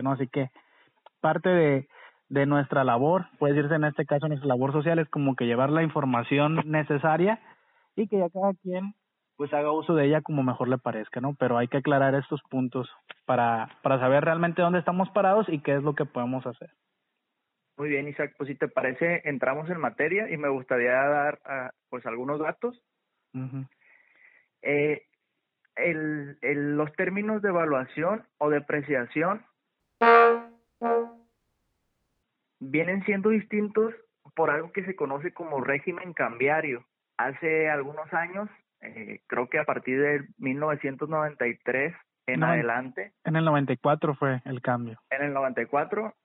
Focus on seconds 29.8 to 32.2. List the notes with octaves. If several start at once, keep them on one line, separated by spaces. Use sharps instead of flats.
A#3
A#3